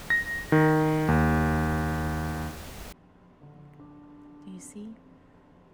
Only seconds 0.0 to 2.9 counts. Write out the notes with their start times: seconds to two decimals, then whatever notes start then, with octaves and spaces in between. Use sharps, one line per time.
0.10 A#6
0.52 D#3
1.08 D#2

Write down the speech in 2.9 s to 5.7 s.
Do you see?